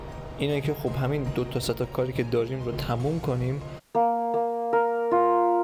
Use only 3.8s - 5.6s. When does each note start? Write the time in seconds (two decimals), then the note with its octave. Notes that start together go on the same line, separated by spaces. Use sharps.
3.95 A#3
4.34 A#3
4.73 A#4
5.11 F4